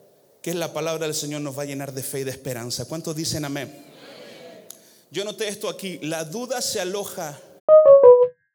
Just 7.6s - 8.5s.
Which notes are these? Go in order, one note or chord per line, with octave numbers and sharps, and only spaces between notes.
D#5
C#5
B4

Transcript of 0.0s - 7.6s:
que es la palabra del Señor, nos va a llenar de fe y de esperanza. ¿Cuántos dicen amén? Yo noté esto aquí, la duda se aloja